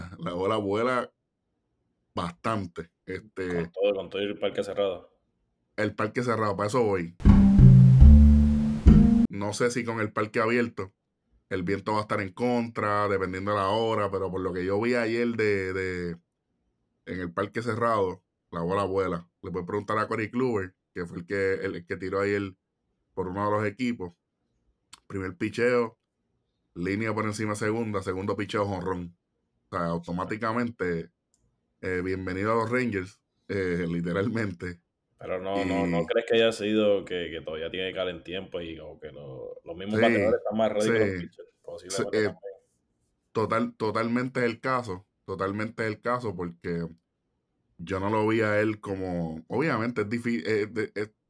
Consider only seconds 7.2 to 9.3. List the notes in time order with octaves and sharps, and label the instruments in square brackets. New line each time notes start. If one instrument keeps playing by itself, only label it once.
[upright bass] G3 C4
C3 F#3
D2
G#3 A#3